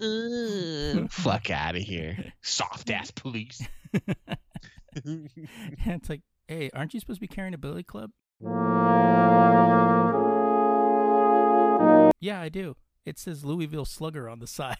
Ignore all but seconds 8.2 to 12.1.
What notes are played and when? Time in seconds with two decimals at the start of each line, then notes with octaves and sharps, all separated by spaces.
8.42 A2 F3 A#3
10.10 A3 C#4 F4 G#4
11.77 A#2 F#3 A#3 D#4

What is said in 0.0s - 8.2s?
Ugh, fuck out of here, soft ass police. it's like, hey, aren't you supposed to be carrying a billy club?